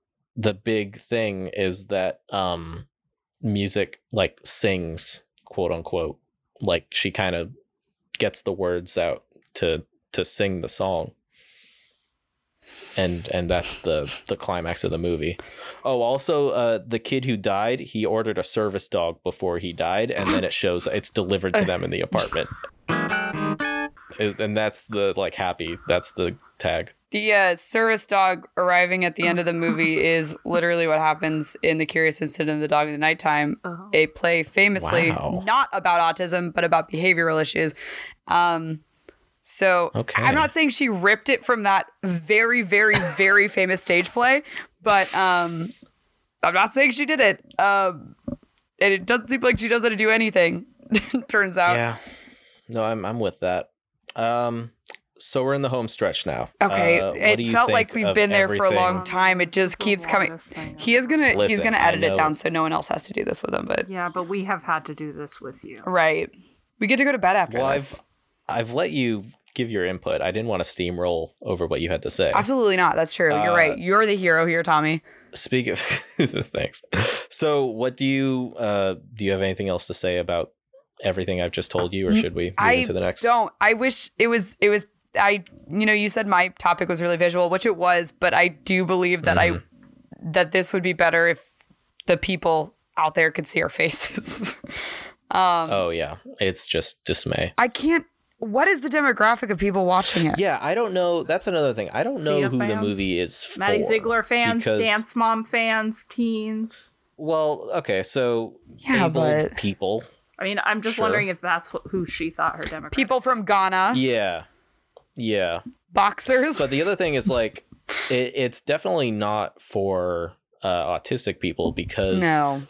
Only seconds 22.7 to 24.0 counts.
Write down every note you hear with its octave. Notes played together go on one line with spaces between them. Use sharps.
E3 F#3 G#3 A#3 C#4
F#3 G#3 A4 G5 F#6
D#3 G3 G#3 D#4
D4 A4 G#5